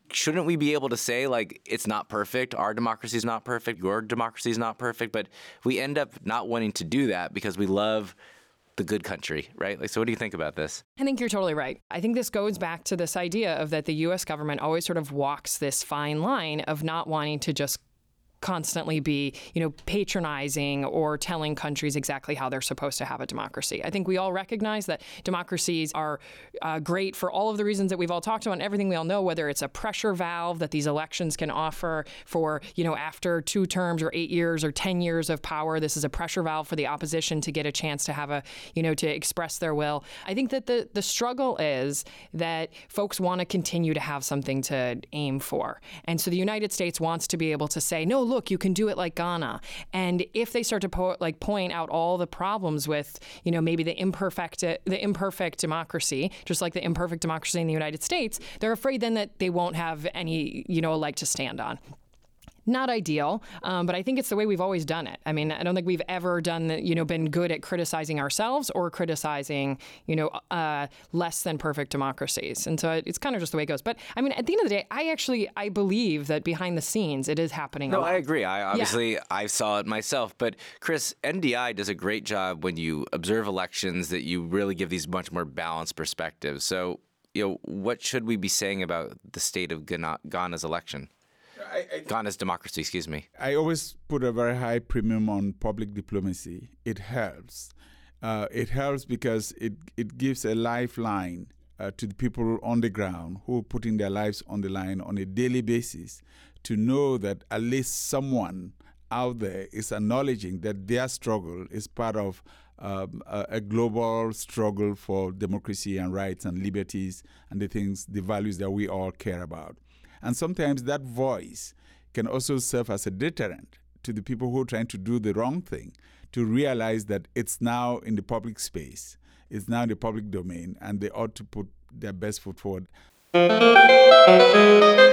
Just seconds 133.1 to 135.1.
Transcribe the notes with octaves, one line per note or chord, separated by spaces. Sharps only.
F3
A3
A#3
G5
C5
E5
F#3
B4
G#3
D#5
C5